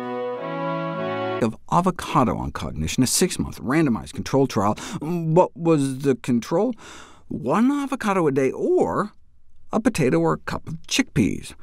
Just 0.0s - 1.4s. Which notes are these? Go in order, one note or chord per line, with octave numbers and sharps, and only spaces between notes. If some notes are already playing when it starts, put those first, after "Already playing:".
Already playing: B2 B3 F#4
E3 C#4 E4
A2 A3 C#4 F#4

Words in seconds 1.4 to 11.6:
of avocado on cognition, a six-month randomized controlled trial. What was the control? One avocado a day or a potato or a cup of chickpeas.